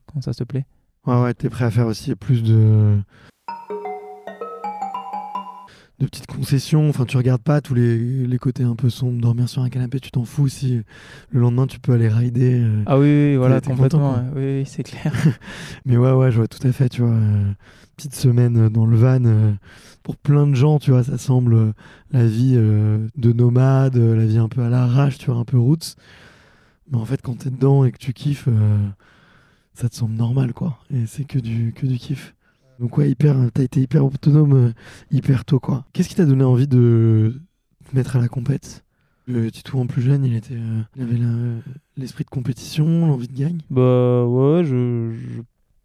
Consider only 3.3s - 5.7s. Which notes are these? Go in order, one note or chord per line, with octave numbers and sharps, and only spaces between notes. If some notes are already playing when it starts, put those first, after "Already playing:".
A#5
G#4
F#5
E5
A#4
G#5
G5
B5
G#5
B5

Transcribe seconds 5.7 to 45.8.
de petites concessions. Enfin, tu regardes pas tous les, les côtés un peu sombres, dormir sur un canapé, tu t'en fous si le lendemain tu peux aller rider. Euh, ah oui, voilà, complètement. oui, c'est clair. Mais ouais, ouais, je vois tout à fait, tu vois. Euh, petite semaine dans le van. pour plein de gens, tu vois, ça semble la vie de nomade, la vie un peu à l'arrache, tu vois, un peu roots. Mais en fait, quand t'es dedans et que tu kiffes, euh, ça te semble normal, quoi. Et c'est que du, que du kiff. Donc ouais, hyper, t'as été hyper autonome, euh, hyper tôt, quoi. Qu'est-ce qui t'a donné envie de te mettre à la compète? Le Titou en plus jeune, il était, euh, il avait l'esprit de compétition, l'envie de gagne. Bah ouais, je, je,